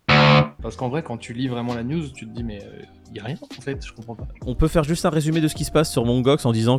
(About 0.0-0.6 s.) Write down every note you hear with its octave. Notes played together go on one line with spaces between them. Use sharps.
D2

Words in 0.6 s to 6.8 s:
Parce qu'en vrai, quand tu lis vraiment la news, tu te dis, mais il y a rien, en fait, je comprends pas. On peut faire juste un résumé de ce qui se passe sur Mongox en disant